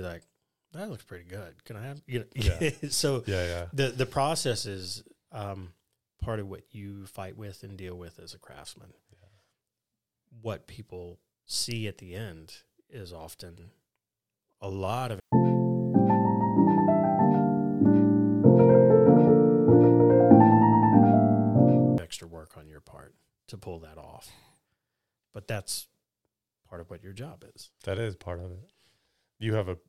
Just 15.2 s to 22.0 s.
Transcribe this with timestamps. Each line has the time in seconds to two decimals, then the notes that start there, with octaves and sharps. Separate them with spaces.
15.32 C3 F3 A3 A5
15.94 A2 G3 C4 G5
16.10 A5
16.25 A#5
16.41 A#5
16.56 E3 G3 D4 A#5
16.67 A5
16.78 A5
16.88 E5
17.03 G5
17.19 D3 G3 A#3 A5
17.34 F5
17.81 A2 G3 D4
18.44 C3 F3 A3 A#4
18.59 A#4
18.69 C5
18.75 A#4
18.90 A4
19.06 D3 F3 A#3 D4 A#4
19.16 A#4
19.27 A4
19.68 A#2 F3 A#3 D4 A#4
19.83 A#4
20.00 A#4
20.10 C5
20.20 F5
20.31 A2 E3 A#3 D4 G5
20.40 A5
20.52 A5
20.62 A#5
20.72 A#5
20.83 A5
20.93 A2 G3 A#3 D4 G5
21.03 F5
21.13 E5
21.55 C3 F3 A#3 D4 D5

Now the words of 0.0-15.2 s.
be like, that looks pretty good. Can I have, you know, Yeah. so Yeah. Yeah. the, the process is um, part of what you fight with and deal with as a craftsman. What people see at the end is often a lot of